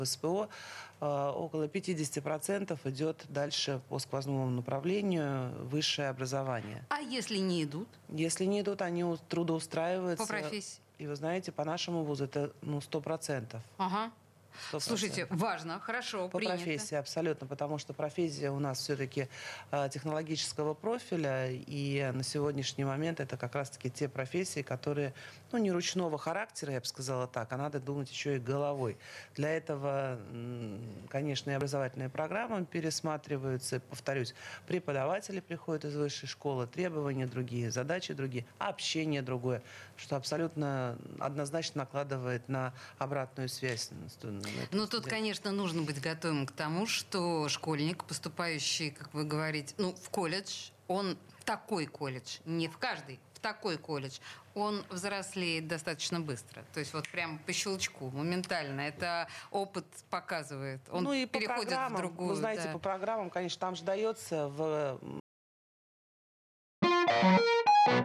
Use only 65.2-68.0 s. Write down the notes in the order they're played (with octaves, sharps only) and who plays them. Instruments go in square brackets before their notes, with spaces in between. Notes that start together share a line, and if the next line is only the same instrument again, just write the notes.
[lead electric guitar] F4
D5 F5
F#3
A#4
G#5
B1 B3